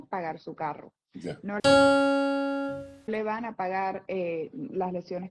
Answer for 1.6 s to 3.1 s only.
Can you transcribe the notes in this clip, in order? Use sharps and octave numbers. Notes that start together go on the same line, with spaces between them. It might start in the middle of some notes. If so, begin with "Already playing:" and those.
C#4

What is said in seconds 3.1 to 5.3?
le van a pagar eh, las lesiones